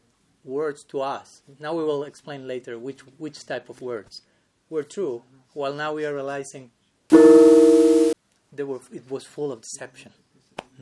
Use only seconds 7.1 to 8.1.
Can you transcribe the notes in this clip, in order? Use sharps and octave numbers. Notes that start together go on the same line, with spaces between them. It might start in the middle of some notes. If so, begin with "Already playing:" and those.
D#4 E4 A#4